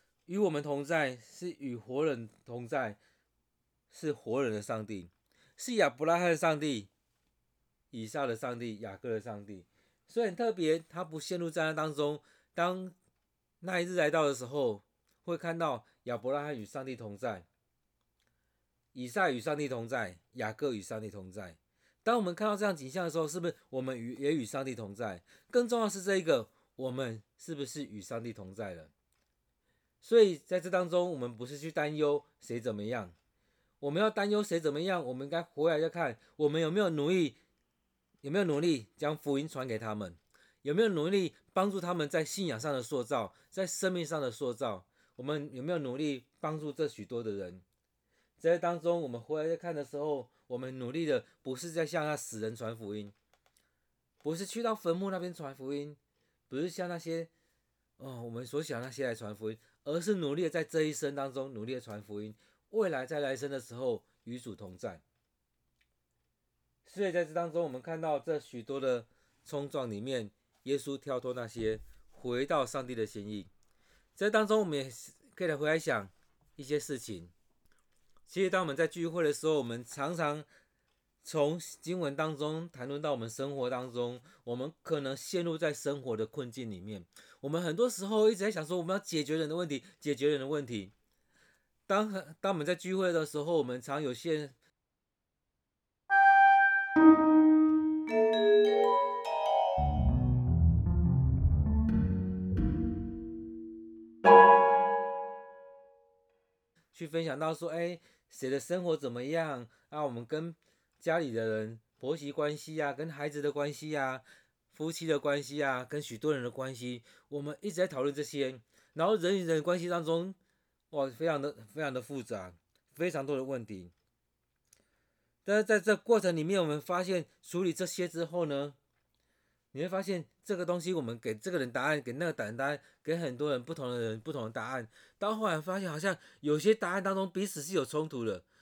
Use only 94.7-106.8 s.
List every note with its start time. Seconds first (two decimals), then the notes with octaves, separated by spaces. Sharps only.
96.11 G5
96.96 D#4
98.07 A#3 A4 E5
98.33 G#4
98.65 A#4 C#5 G5
98.84 B5
99.25 D#5 E5 G5 G#5 A#5
99.46 C#5 F#5 G5
99.78 D2
99.96 B1
100.09 B2
100.47 E2
100.69 D1
100.86 F3
101.05 C3
101.24 D1
101.37 F1
101.51 D2
101.66 A3
101.89 F#2
102.57 A#3 E4
104.24 A#4 C#5 G#5 B5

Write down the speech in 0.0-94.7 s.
与我们同在，是与活人同在，是活人的上帝，是亚伯拉罕的上帝，以撒的上帝，雅各的上帝，所以很特别，他不陷入灾难当中。当那一日来到的时候，会看到亚伯拉罕与上帝同在，以撒与上帝同在，雅各与上帝同在。当我们看到这样景象的时候，是不是我们与也与上帝同在？更重要是这一个，我们是不是与上帝同在了？所以在这当中，我们不是去担忧谁怎么样，我们要担忧谁怎么样，我们该回来再看，我们有没有努力，有没有努力将福音传给他们，有没有努力帮助他们在信仰上的塑造，在生命上的塑造，我们有没有努力帮助这许多的人？在当中，我们回来再看的时候，我们努力的不是在向那死人传福音，不是去到坟墓那边传福音，不是像那些哦我们所想那些来传福音，而是努力的在这一生当中努力的传福音，未来在来生的时候与主同在。所以在这当中，我们看到这许多的冲撞里面，耶稣跳脱那些，回到上帝的心意。在当中，我们也可以来回来想一些事情。其实，当我们在聚会的时候，我们常常从经文当中谈论到我们生活当中，我们可能陷入在生活的困境里面。我们很多时候一直在想说，我们要解决人的问题，解决人的问题。当当我们在聚会的时候，我们常有些人